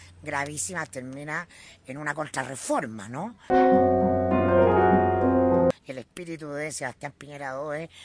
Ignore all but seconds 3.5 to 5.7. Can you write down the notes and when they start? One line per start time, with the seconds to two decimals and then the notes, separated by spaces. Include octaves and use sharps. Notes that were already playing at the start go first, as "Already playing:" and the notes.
Already playing: C4 F#4
3.72 F#2
4.01 F#2
4.31 F#2 F4
4.48 C5
4.58 F#2 A#4
4.67 G#4
4.76 F#4
4.91 F#2
5.21 C4
5.51 F3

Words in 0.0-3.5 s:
gravísimas termina en una contrarreforma, ¿no?